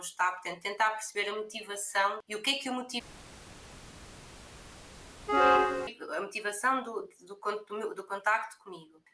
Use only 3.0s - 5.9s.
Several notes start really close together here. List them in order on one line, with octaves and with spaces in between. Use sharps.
G#4 C#4 F#4 C5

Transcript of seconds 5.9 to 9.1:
a motivação do, do, do, do contacto comigo.